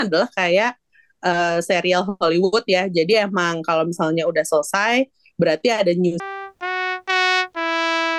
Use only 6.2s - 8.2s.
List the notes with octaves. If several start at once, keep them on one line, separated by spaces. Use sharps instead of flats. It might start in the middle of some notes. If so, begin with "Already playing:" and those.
Already playing: G4
F#4
F#4
E4